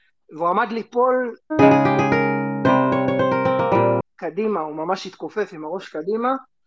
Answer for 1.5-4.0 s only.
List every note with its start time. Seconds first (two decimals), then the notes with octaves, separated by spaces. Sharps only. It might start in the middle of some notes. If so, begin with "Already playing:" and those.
Already playing: D#4
1.59 C#3 G#3 G#4
1.71 G#4
1.85 G4
1.99 G#4
2.12 A#4
2.65 C3 G3 C5
2.92 C#5
3.08 C#5
3.19 C5
3.31 A#4
3.45 C4
3.59 A#3
3.72 A#2 G3